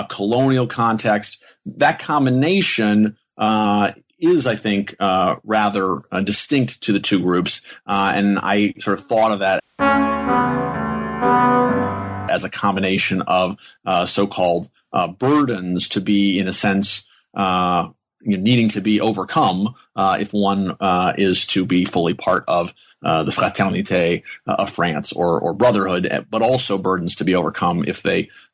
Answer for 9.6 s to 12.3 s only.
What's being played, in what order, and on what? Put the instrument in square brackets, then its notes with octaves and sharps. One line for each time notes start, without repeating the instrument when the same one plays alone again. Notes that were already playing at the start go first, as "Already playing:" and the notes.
[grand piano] D2 [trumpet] C#4
[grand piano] C#3 E3 G3 [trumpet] B3
[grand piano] D2
[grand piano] C#3 E3 G3 [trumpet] B3
[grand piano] G2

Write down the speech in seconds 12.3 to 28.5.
as a combination of uh, so-called uh, burdens to be, in a sense, uh, you know, needing to be overcome uh, if one uh, is to be fully part of uh, the fraternité of France or, or brotherhood, eh, but also burdens to be overcome if they